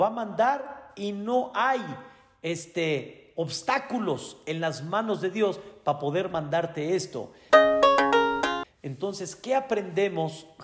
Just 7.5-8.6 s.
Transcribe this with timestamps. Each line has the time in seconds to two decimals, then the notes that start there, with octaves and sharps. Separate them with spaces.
7.53 C#3 D#5
7.83 C#5
7.98 C#3
8.13 A#4
8.43 C#3 F4